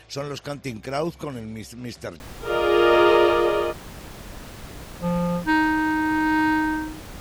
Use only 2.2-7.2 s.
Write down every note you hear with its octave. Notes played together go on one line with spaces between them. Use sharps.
F4 G#4 A#4 D5 D#5
F3
D#4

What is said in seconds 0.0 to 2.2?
son los Counting Crows con el Mr.